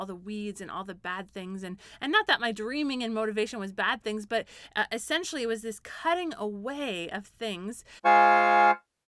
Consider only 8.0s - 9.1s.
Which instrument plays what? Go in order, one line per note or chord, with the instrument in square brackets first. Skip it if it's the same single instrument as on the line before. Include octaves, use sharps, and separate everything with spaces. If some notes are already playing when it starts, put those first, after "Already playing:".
[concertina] G#3 F4 C5 F5 G#5 C#6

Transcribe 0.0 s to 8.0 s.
the weeds and all the bad things. And and not that my dreaming and motivation was bad things but uh, essentially it was this cutting away of things